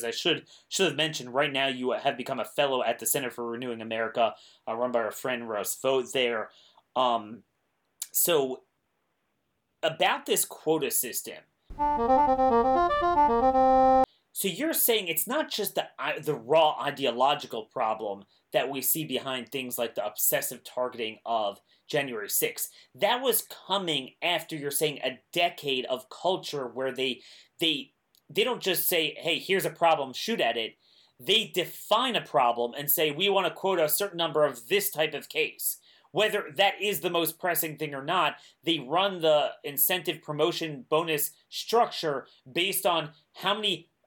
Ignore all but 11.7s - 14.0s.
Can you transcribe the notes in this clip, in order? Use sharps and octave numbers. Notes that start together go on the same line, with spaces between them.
D4
A#3
C4
D4
C4
C4
A#3
C4
F4
D5
F4
D4
A#3
C4
C4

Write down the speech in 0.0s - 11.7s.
I should should have mentioned. Right now, you have become a fellow at the Center for Renewing America, uh, run by our friend Russ Vought there. Um, so, about this quota system,